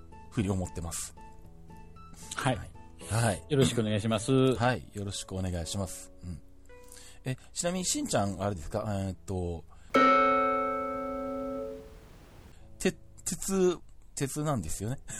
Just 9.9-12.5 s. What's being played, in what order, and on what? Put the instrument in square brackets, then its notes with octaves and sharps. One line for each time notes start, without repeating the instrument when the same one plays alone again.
[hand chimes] C4 A4 C#5 E6 C#7